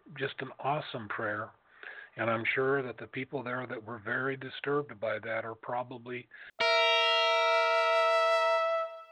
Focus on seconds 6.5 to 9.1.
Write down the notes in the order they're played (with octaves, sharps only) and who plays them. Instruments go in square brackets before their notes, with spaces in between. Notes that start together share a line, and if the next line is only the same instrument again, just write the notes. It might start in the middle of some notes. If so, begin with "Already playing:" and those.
[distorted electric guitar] A#4 [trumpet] E5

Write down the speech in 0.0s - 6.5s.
just an awesome prayer. And I'm sure that the people there that were very disturbed by that are probably